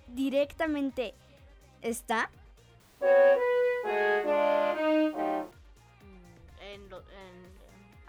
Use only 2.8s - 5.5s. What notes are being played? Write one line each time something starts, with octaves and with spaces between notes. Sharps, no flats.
B3 C4 F#4 C#5
B4
G#3 A3 F#4 G#4
G#3 D4 F4
D#4
F3 F#3 A3 D#4 F4 G4